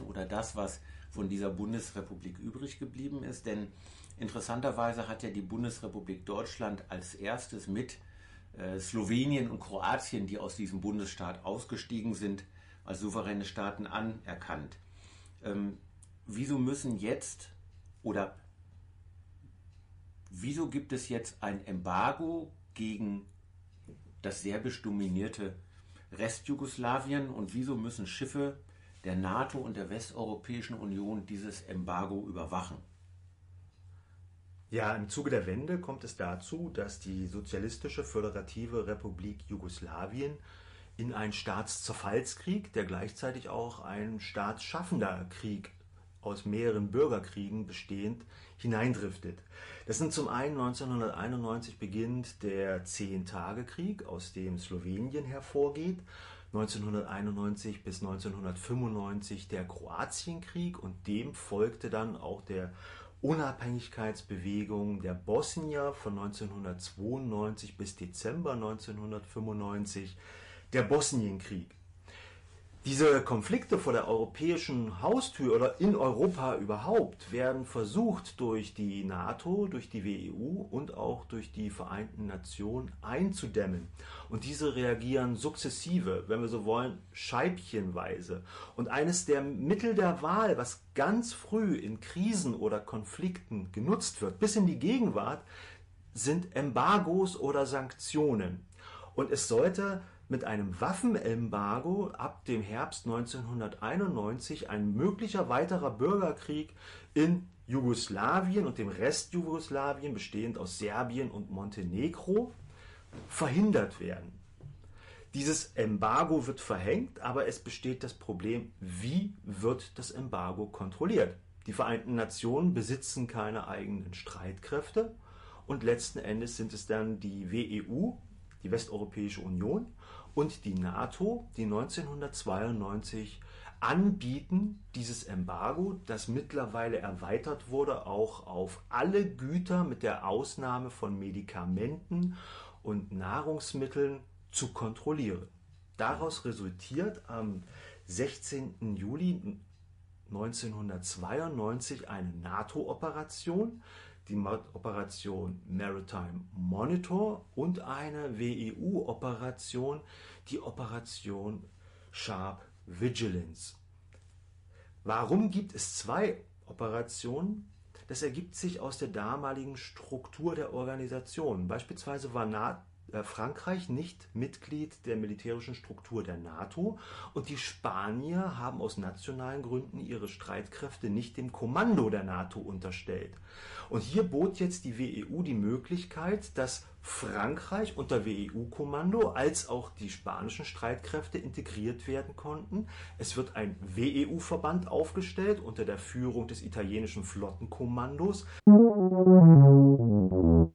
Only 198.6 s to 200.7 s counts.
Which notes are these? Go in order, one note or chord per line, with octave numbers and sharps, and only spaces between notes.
G#3
A#3
G#3
F#3
F#3
F#3
E3
C#3
A#2
G#2
F#2
F#2
E2